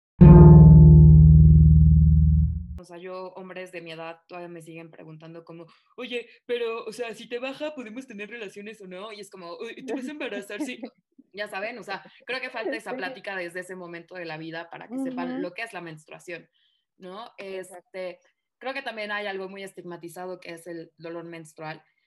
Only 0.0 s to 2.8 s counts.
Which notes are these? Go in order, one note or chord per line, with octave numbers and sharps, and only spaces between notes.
A#1 D#2 F3